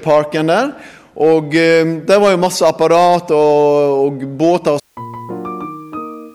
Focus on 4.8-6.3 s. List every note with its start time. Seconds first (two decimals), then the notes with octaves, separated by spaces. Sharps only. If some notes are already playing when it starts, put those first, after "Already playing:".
4.97 A#2 B5
5.14 B5
5.29 F#3 A#3 D4 F4
5.45 D6
5.61 D#3 D6
5.92 A#3 D#4 D#6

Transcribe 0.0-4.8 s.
parken der. Og eh, Det var jo masse apparat og, og båter